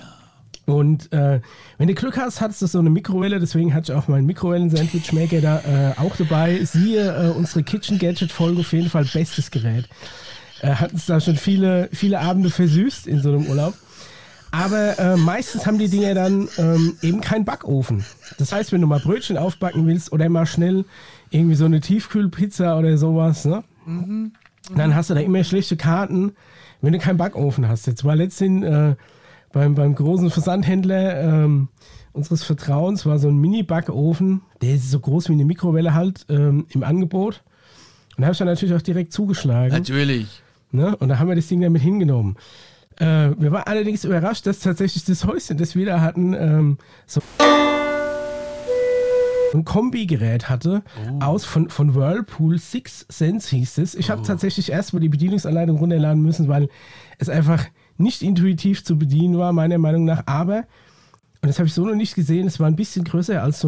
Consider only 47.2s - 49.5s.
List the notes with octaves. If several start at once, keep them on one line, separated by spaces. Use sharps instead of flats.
B2 D4
B4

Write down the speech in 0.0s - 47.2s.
Und äh, wenn du Glück hast, hattest du so eine Mikrowelle, deswegen hatte ich auch meinen Mikrowellen-Sandwich-Maker da äh, auch dabei. Siehe äh, unsere Kitchen-Gadget-Folge, auf jeden Fall bestes Gerät. Äh, hatten es da schon viele, viele Abende versüßt in so einem Urlaub. Aber äh, meistens haben die Dinger dann ähm, eben keinen Backofen. Das heißt, wenn du mal Brötchen aufbacken willst oder mal schnell irgendwie so eine Tiefkühlpizza oder sowas, ne? dann hast du da immer schlechte Karten, wenn du keinen Backofen hast. Jetzt war letztens äh, beim, beim großen Versandhändler ähm, unseres Vertrauens war so ein Mini-Backofen, der ist so groß wie eine Mikrowelle halt ähm, im Angebot. Und da habe ich dann natürlich auch direkt zugeschlagen. Natürlich. Ne? Und da haben wir das Ding damit hingenommen. Äh, wir waren allerdings überrascht, dass tatsächlich das Häuschen, das wir da hatten, ähm, so